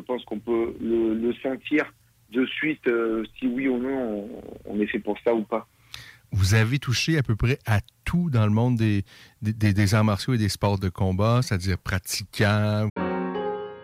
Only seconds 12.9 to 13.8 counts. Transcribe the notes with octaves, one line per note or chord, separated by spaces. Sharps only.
F#3 C4 F#4 A#4 C#5
G#4 C5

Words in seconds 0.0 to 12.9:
pense qu'on peut le, le sentir de suite euh, si oui ou non on, on est fait pour ça ou pas. Vous avez touché à peu près à tout dans le monde des, des, arts martiaux et des sports de combat, c'est-à-dire pratiquant.